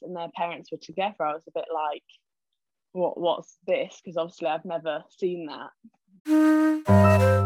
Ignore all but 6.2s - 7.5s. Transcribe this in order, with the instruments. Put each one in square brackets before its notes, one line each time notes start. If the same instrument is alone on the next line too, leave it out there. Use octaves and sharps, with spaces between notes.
[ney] D#4
[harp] G2 B5 [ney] D#5
[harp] E6
[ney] C5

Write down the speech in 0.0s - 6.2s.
and their parents were together, I was a bit like, what what's this because obviously I've never seen that